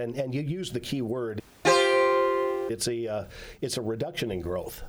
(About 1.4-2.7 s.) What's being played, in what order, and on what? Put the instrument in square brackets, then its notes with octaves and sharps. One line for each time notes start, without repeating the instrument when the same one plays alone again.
[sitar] F4 G4 C5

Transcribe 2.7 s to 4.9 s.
It's a uh, it's a reduction in growth.